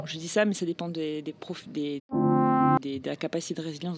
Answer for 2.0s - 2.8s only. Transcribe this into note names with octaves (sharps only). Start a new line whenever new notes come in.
D3 F3 A3 C4 D4
D3 F3